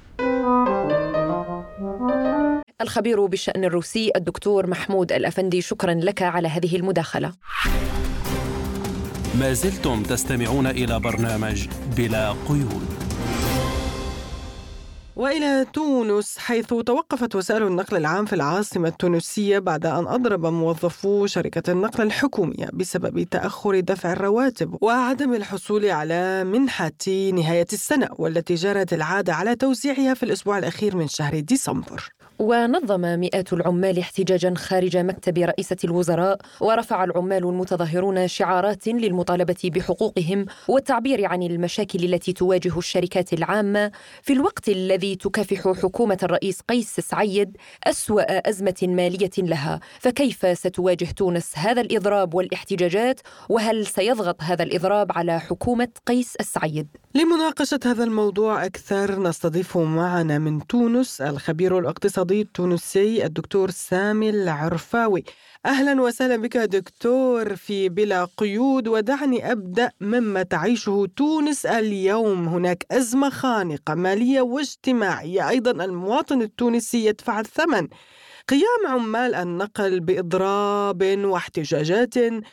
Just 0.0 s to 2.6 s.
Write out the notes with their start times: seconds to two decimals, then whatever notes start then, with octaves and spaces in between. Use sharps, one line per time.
0.19 C4 B4
0.43 B3
0.66 G3 C5
0.84 D3
0.90 D#3 D5
1.13 D#3 D#5
1.29 F3
1.46 F3
1.77 G3
1.98 B3
2.08 C4 D5
2.25 D#5
2.32 D4
2.40 D5